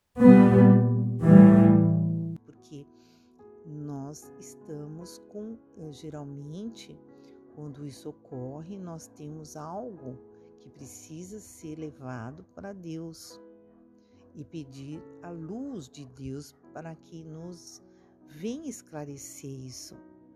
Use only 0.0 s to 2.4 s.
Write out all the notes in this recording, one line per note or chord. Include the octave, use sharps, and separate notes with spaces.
A#2 G3 B3
A2 E3 G3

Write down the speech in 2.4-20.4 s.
Porque nós estamos com, eh, geralmente, quando isso ocorre, nós temos algo que precisa ser levado para Deus e pedir a luz de Deus para que nos venha esclarecer isso,